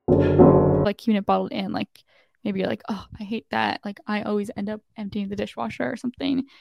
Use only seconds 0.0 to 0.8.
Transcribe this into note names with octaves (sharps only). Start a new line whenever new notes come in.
F#1 F#2 D3 F#3
F#1 F#2 D3 F#3